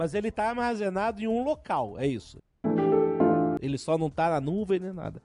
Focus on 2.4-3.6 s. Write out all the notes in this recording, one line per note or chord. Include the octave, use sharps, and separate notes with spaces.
E3 A3 D4 E4
G4
A4
E3 A3 D4 F4